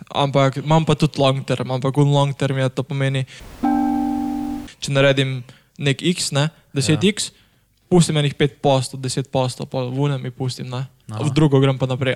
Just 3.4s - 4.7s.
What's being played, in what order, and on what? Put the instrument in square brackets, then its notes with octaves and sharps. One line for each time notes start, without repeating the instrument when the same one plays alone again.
[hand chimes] B3 D4 G5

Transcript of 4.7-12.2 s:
če naredim nek x, ne, 10x, ja. pustim enih 5 postov, 10 postov, pa v unem mi pustim, ne. Aha. V drugo grem pa naprej.